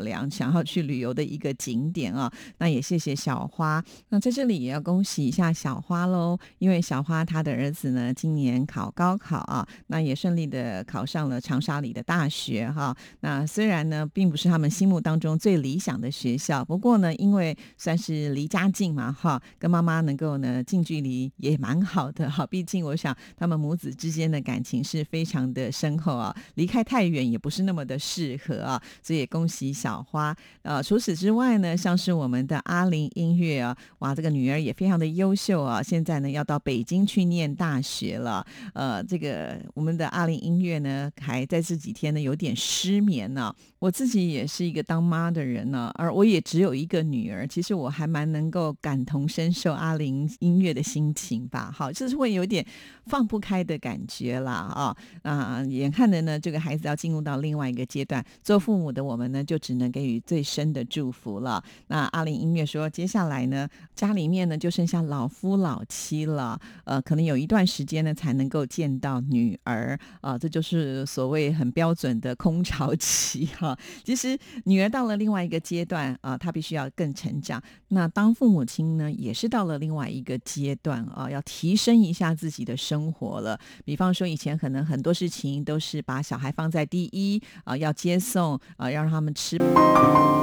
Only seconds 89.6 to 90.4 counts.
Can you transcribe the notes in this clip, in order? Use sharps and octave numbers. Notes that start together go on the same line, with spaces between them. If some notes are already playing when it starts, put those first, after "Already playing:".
Already playing: D3 F3 C4
D#4 C6
D6
D3
C6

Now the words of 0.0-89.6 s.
量想要去旅游的一个景点啊，那也谢谢小花。那在这里也要恭喜一下小花喽，因为小花她的儿子呢今年考高考啊，那也顺利的考上了长沙里的大学哈。那虽然呢并不是他们心目当中最理想的学校，不过呢因为算是离家近嘛哈，跟妈妈能够呢近距离也蛮好的哈。毕竟我想他们母子之间的感情是非常的深厚啊，离开太远也不是那么的适合啊，所以也恭喜。小花，呃，除此之外呢，像是我们的阿玲音乐啊，哇，这个女儿也非常的优秀啊，现在呢要到北京去念大学了，呃，这个我们的阿玲音乐呢，还在这几天呢有点失眠呢。我自己也是一个当妈的人呢，而我也只有一个女儿，其实我还蛮能够感同身受阿玲音乐的心情吧，好，就是会有点放不开的感觉啦，啊，啊，眼看着呢这个孩子要进入到另外一个个阶段，做父母的我们呢就。只能给予最深的祝福了。那阿玲音乐说，接下来呢，家里面呢就剩下老夫老妻了，呃，可能有一段时间呢才能够见到女儿啊，这就是所谓很标准的空巢期哈。其实女儿到了另外一个阶段啊，她必须要更成长。那当父母亲呢，也是到了另外一个阶段啊，要提升一下自己的生活了。比方说，以前可能很多事情都是把小孩放在第一，啊要接送啊，要让他们吃。